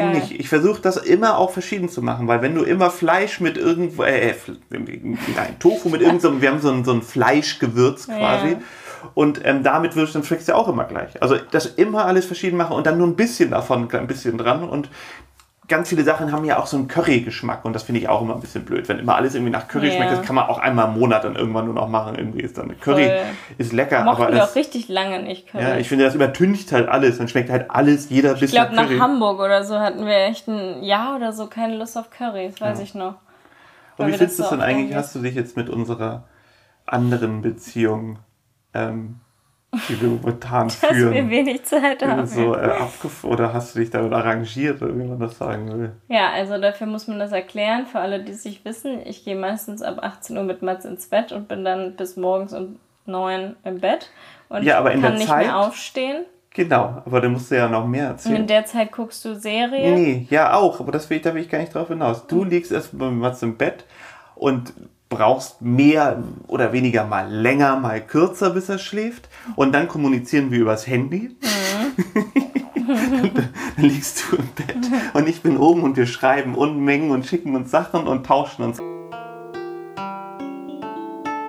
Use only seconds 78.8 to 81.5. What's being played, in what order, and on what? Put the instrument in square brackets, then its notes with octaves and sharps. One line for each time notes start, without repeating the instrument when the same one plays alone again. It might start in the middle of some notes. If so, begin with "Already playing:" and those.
Already playing: [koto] E3 [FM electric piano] F4 A4
[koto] A#3
[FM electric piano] F4 [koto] G4
[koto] G3
[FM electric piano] C#4 [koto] C#5
[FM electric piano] D4
[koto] A3
[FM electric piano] E4
[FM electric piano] D4 [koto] A4